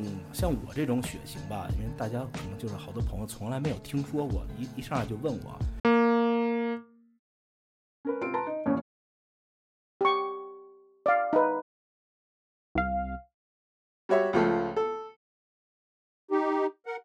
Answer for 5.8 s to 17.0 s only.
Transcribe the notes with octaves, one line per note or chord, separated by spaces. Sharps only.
A#3
C#4 A#4 B4
C3 C4 F4 D7
B4 A5 A#5 C6
D#4
A1 D#2 A#2 C#4
G4 C#6
D5 F5
D#4 B4
C2 F5
G3 F#4 C#5 E5
C#2 F3 A3
A4
D#4 G4
A#4 F#5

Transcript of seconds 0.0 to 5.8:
像我这种血型吧，因为大家可能就是好多朋友从来没有听说过，一一上来就问我，